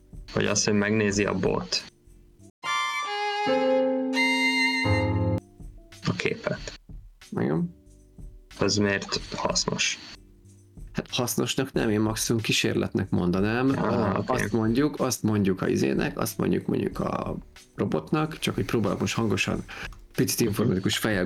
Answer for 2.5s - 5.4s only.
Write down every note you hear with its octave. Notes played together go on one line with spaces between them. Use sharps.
A#5 C6 D6 F6 A6
G#4
C4 A4 C5
A#5 C7
F2 G#2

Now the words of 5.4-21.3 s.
a képet, Igen. az miért hasznos? Hát hasznosnak nem, én maximum kísérletnek mondanám. Ah, oké. Azt mondjuk, azt mondjuk a izének, azt mondjuk mondjuk a robotnak, csak hogy próbálok most hangosan picit informatikus fejjel